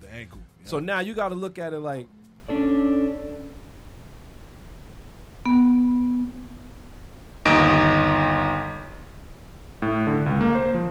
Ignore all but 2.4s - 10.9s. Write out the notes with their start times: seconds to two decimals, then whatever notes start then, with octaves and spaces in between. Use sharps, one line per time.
2.48 C#4 D4 A4 D5
5.46 B3
7.45 G1 D#2 D#4 D#5 D7
9.82 A2
10.07 D3
10.26 C#2
10.41 A#3
10.55 C5
10.74 F3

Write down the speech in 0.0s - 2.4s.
The ankle. So now you got to look at it like,